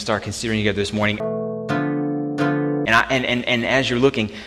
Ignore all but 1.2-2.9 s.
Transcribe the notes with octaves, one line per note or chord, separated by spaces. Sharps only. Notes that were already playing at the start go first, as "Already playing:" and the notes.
Already playing: E2 B2 A3
D3 F3 B3 F4
D3 F3 B3 F4